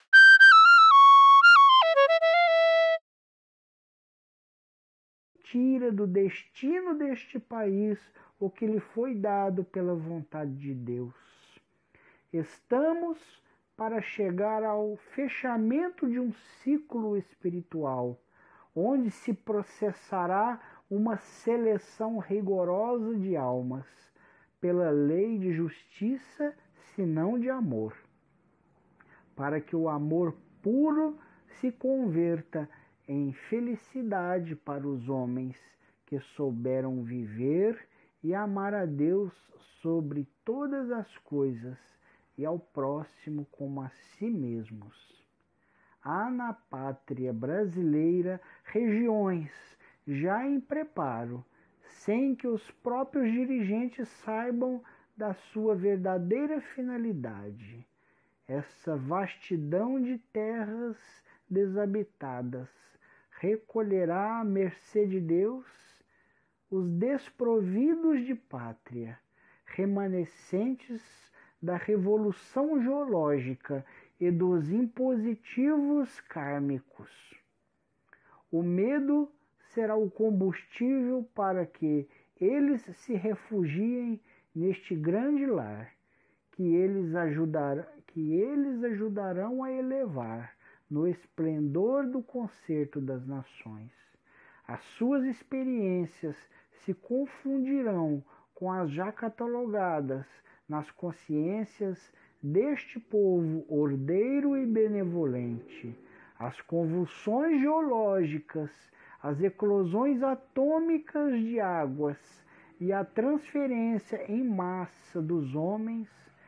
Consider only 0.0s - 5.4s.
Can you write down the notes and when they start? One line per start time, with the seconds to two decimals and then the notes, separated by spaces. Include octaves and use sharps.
0.13 G6
0.40 G6
0.52 E6
0.65 F6
0.78 E6
0.91 C#6
1.43 F6
1.56 C#6
1.69 C6
1.82 E5
1.95 C#5
2.08 E5
2.21 E5
2.34 F5
2.48 E5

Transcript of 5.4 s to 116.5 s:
tira do destino deste país o que lhe foi dado pela vontade de Deus. Estamos para chegar ao fechamento de um ciclo espiritual, onde se processará uma seleção rigorosa de almas, pela lei de justiça, senão de amor, para que o amor puro se converta em felicidade para os homens que souberam viver e amar a Deus sobre todas as coisas e ao próximo como a si mesmos. Há na pátria brasileira regiões já em preparo, sem que os próprios dirigentes saibam da sua verdadeira finalidade. Essa vastidão de terras desabitadas recolherá à mercê de Deus os desprovidos de pátria, remanescentes da revolução geológica e dos impositivos kármicos. O medo será o combustível para que eles se refugiem neste grande lar, que eles, ajudar, que eles ajudarão a elevar no esplendor do concerto das nações. As suas experiências se confundirão com as já catalogadas nas consciências deste povo ordeiro e benevolente. As convulsões geológicas, as eclosões atômicas de águas e a transferência em massa dos homens,